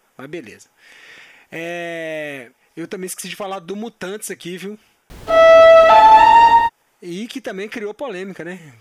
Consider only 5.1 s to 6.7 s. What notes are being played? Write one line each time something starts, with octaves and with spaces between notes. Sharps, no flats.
E5
A5
A#5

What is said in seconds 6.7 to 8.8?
E que também criou polêmica, né?